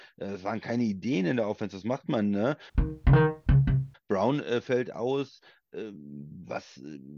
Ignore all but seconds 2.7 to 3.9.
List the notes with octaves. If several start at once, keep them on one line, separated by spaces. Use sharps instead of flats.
D#3
C#3
D#3
C#3
C3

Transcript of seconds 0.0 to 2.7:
Äh, Es waren keine Ideen in der Offense. Was macht man, ne?